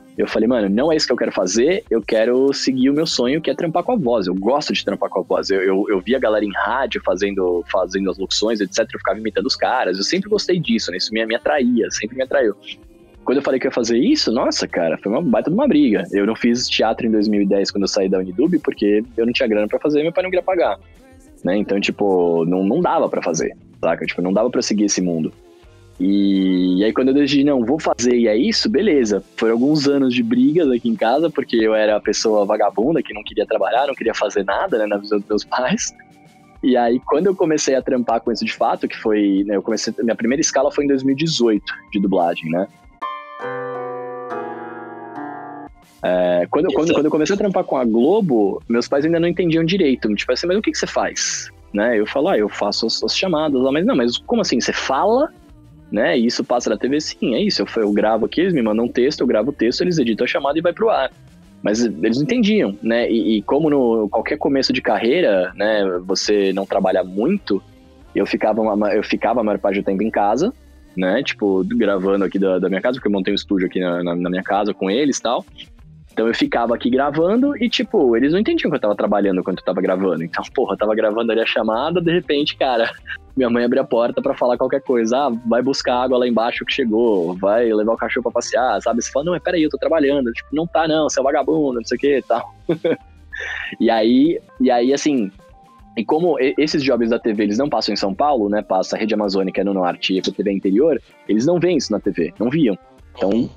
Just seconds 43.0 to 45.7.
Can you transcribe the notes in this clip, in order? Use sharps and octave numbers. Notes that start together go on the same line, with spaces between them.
D5 C6 C#6
C3 B4 G5
F#4
A#2 E3 G#4
D3